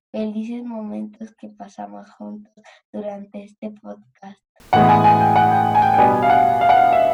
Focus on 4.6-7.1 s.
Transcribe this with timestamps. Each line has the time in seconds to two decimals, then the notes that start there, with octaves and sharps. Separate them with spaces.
4.73 A2 E3 G#3 B3 F#5
4.89 G#5
5.04 G#5
5.20 G5
5.36 F#5
5.51 G5
5.75 G#5
5.82 G5
5.94 G5
5.98 B2 G3 B3 D4 G#5
6.23 F5
6.30 F#5
6.61 F5
6.69 F#5
6.77 F5
6.93 E5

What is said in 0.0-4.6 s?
Felices momentos que pasamos juntos durante este podcast.